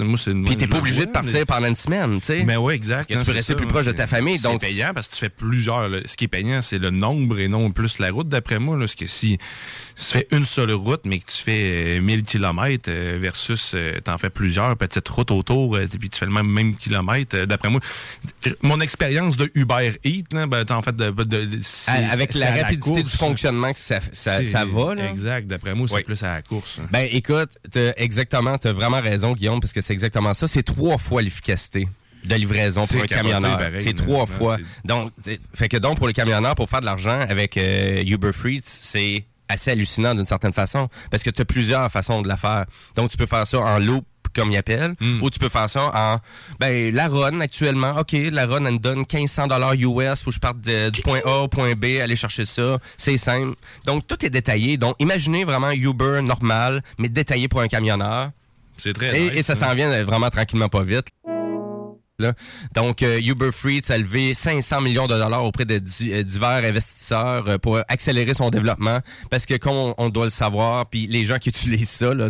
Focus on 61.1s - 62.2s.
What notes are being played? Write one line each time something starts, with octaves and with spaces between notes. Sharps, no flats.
A#2 G#3 E4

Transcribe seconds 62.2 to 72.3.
Là. Donc, euh, Uber Freight a levé 500 millions de dollars auprès de di- euh, divers investisseurs pour accélérer son développement. Parce que, comme on, on doit le savoir, puis les gens qui utilisent ça là,